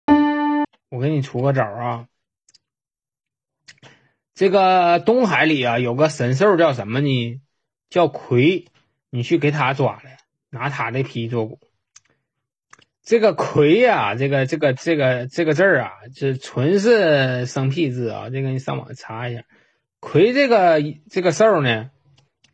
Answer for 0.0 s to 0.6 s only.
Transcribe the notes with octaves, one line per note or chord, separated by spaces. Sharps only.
D4